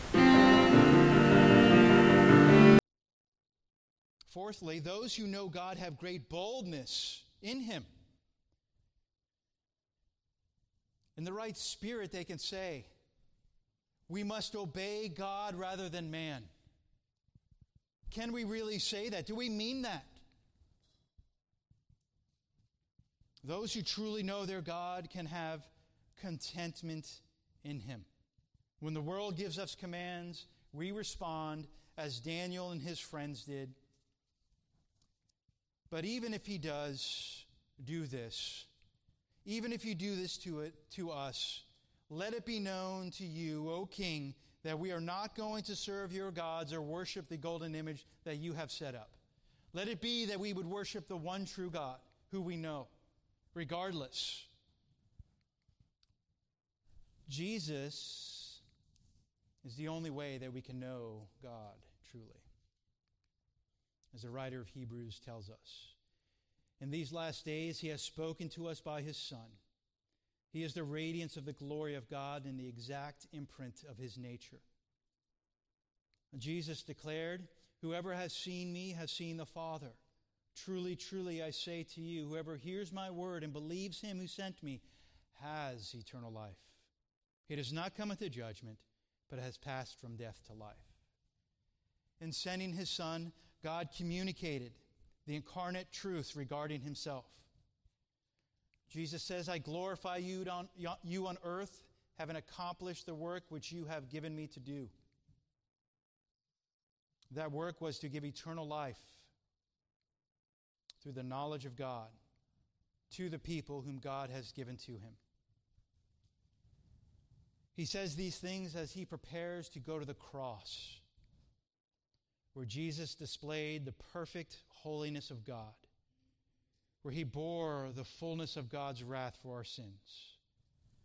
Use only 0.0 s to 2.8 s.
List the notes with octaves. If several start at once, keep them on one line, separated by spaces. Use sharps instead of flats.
F3 C4
G2
G2
D3 A#3
F3
G2
G2
D3
F3
G2
G2
D3
G3 A3